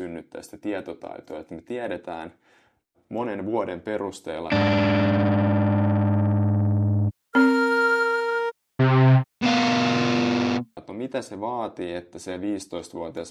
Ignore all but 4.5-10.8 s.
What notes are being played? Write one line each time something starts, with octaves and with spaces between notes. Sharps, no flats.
G#2 D4
C4 A#4 F6
C3
B2 F4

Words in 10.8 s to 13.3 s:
että no mitä se vaatii, että se 15-vuotias